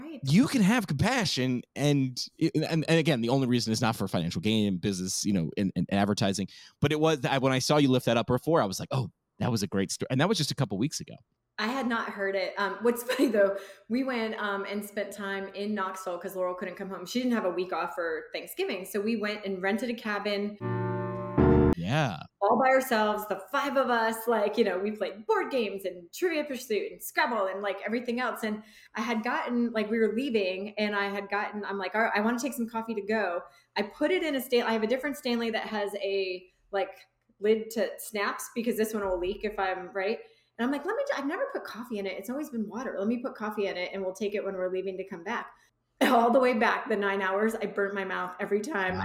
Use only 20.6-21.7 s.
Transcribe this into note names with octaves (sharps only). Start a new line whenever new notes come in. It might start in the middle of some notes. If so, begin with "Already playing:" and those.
Already playing: A#2 F#3 D4
E1 D2 D3 F#3 A#3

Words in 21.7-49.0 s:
Yeah, all by ourselves, the five of us. Like you know, we played board games and Trivia Pursuit and Scrabble and like everything else. And I had gotten like we were leaving, and I had gotten. I'm like, all right, I want to take some coffee to go. I put it in a Stanley. I have a different Stanley that has a like lid to snaps because this one will leak if I'm right. And I'm like, let me, I've never put coffee in it. It's always been water. Let me put coffee in it and we'll take it when we're leaving to come back. All the way back, the nine hours, I burnt my mouth every time wow.